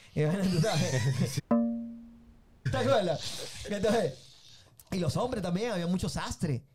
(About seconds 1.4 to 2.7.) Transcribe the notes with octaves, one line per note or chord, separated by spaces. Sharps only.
A#3 D5